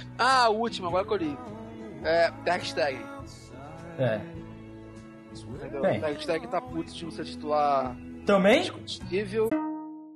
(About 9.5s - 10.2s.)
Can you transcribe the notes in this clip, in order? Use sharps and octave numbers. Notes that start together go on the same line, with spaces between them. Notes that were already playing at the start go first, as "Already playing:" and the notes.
D#4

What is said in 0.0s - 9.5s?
Ah, o último, agora que eu li. É, Stegen. É. Entendeu? Bem. Ter Stegen tá puto de ser titular Também, discutível.